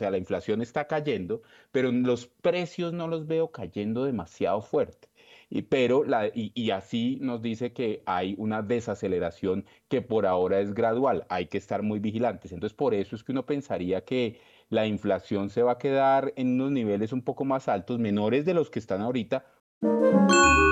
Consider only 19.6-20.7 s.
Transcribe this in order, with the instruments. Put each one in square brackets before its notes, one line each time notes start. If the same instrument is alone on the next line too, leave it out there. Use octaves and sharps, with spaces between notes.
[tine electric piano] A3 A#4 D5 [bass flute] D#4
[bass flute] C5
[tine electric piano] G3 G#3 [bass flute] C#4
[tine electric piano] F4 [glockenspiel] C#6 F#6 E7
[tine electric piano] D2 D#4 F#6 [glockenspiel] D#7 E7
[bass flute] G4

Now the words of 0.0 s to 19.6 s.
sea, la inflación está cayendo, pero los precios no los veo cayendo demasiado fuerte. Y, pero la, y, y, así nos dice que hay una desaceleración que por ahora es gradual, hay que estar muy vigilantes. Entonces, por eso es que uno pensaría que la inflación se va a quedar en unos niveles un poco más altos, menores de los que están ahorita,